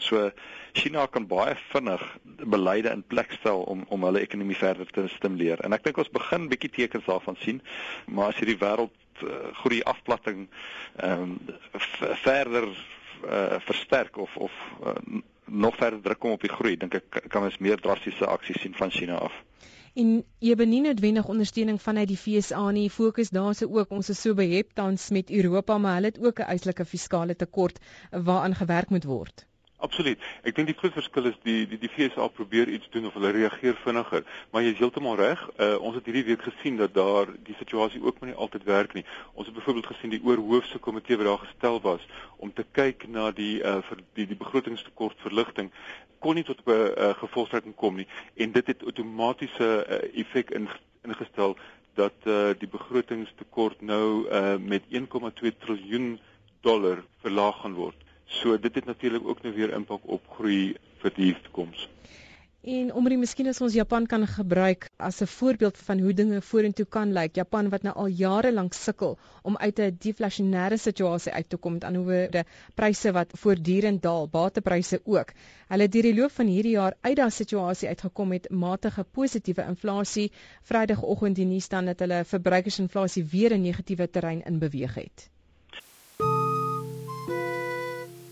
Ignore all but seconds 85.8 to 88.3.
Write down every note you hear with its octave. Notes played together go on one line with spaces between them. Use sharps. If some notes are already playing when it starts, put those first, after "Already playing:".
C3 E3 A4 D#6
C6
F4 B4